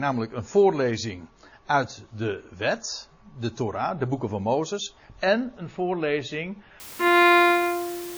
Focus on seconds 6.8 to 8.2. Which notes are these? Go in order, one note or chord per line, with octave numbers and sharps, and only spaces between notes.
F4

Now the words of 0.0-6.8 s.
Namelijk een voorlezing uit de wet, de Torah, de boeken van Mozes. En een voorlezing